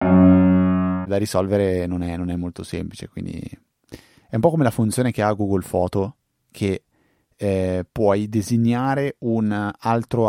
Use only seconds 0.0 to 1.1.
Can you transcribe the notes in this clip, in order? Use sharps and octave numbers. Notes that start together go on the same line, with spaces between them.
F#2